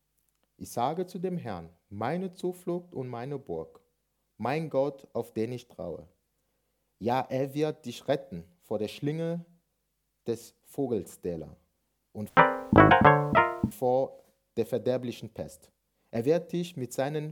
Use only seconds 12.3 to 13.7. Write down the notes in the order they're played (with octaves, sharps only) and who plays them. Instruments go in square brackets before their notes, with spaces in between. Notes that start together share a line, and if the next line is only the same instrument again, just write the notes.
[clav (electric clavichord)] C4 G#4 A#4 B4 D5
G#1 E4 F#4
A#4 C5 F5 F#5 G#5
D3 C5 C#5
F4 A#4 D#5 E5